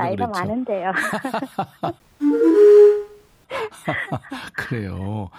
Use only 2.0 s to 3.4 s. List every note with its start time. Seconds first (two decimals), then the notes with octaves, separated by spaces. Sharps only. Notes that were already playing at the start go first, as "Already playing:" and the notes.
2.21 D4
2.32 A#4
2.42 E4
2.53 G#4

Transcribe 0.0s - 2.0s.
나이가 그랬죠. 많은데요.